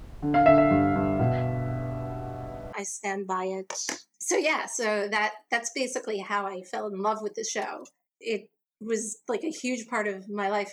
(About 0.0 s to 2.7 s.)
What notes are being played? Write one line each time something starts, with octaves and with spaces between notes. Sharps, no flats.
D3
F5
D3 E5
E5
G2
G2
B2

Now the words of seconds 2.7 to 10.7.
I stand by it. So yeah, so that that's basically how I fell in love with the show. It was like a huge part of my life.